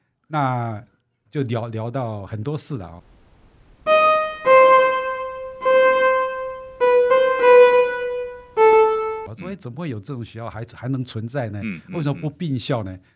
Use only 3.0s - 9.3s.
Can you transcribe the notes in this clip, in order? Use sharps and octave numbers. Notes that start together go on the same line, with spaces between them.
D#5
C5
C5
B4
C5
B4
A4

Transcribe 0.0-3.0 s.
那。就聊聊到很多事了啊！